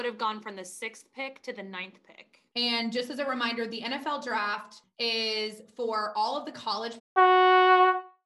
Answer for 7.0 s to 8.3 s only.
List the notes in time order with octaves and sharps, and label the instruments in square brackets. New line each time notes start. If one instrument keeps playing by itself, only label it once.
[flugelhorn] F#4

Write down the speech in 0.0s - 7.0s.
have gone from the sixth pick to the ninth pick. And just as a reminder, the NFL draft is for all of the college